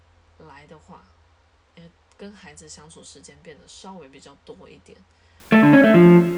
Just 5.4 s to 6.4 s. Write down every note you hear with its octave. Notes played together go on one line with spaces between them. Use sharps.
A3
D3
C#4
A3
F3